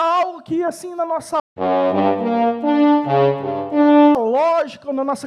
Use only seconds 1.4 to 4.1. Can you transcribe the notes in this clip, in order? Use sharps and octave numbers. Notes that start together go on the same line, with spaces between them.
F#2
G2
A#3
D4
C#3
G2
D4